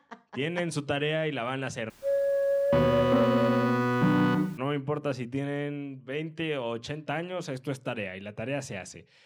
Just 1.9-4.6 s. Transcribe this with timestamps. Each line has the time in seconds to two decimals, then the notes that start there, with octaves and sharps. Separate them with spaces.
2.03 C#5
2.72 D#2 B2 B3 F#4
3.12 A#3 C4
4.01 D#3 F#3 D4